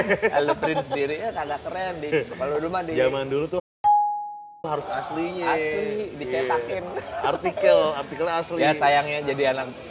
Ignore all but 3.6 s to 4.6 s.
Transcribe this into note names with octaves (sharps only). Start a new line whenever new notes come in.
G#5